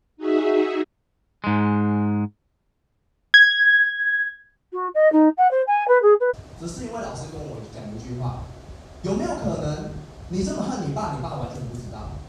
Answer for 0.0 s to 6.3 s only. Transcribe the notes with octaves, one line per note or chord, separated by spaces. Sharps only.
D#4 F#4 G#4 E5
G#2 G#3
G#6
F#4
D#5
D#4
F#5
C5
G#5
B4
G#4
B4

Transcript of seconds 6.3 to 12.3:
只是因为老师跟我讲一句话，有没有可能你这么恨你爸，你爸完全不知道？